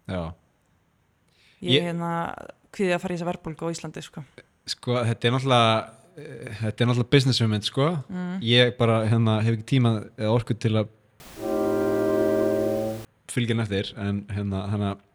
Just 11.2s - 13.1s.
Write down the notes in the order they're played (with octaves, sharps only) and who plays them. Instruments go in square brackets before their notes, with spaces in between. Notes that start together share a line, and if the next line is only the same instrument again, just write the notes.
[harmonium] A2 [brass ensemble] C4 D#4 G4 [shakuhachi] F4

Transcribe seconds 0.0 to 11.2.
Já, ég er hérna kviðið að fara í þessa verbulgu á Íslandi sko. sko þetta er náttúrulega þetta er náttúrulega business hugmynd sko. Mm. ég bara hérna hef ekki tíma eða orku til að